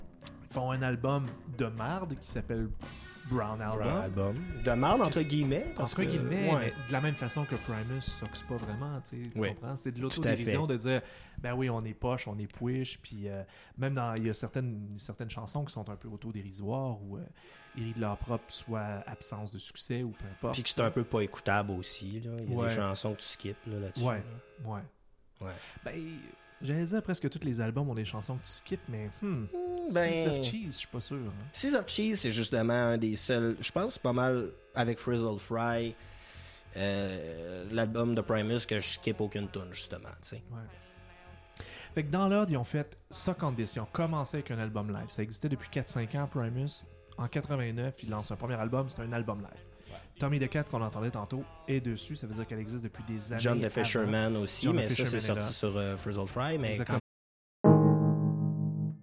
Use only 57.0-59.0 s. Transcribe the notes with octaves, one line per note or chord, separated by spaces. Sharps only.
A2 D#3 G#3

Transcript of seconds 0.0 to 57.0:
Ils font un album de marde qui s'appelle Brown Album. Brown album. De entre guillemets. parce Entre que- guillemets, ouais. mais de la même façon que Primus sucks pas vraiment, tu Oui. comprends? C'est de l'autodérision de dire, ben oui, on est poche, on est push, puis euh, même dans, il y a certaines, certaines chansons qui sont un peu autodérisoires ou euh, ils rient de leur propre, soit absence de succès ou peu importe. Puis que c'est un peu pas écoutable aussi. Là. Il y a Ouais. des chansons que tu skips là, là-dessus. Ouais, là. ouais. Ouais. Ben, j'allais dire presque tous les albums ont des chansons que tu skips, mais hmm, ben- Seas of Cheese, je suis pas sûr. hein. Seas of Cheese, c'est justement un des seuls. Je pense pas mal avec Frizzle Fry, euh, l'album de Primus que je skip aucune tune justement. tu sais. Ouais. Fait que dans l'ordre, ils ont fait ça This. Ils ont commencé avec un album live. Ça existait depuis 4-5 ans, Primus. En 89, ils lancent un premier album, c'est un album live. Tommy the Cat, qu'on entendait tantôt, est dessus. Ça veut dire qu'elle existe depuis des années. John the. Fisherman aussi, John mais ça c'est sorti sur euh, Frizzle Fry, mais Exactement.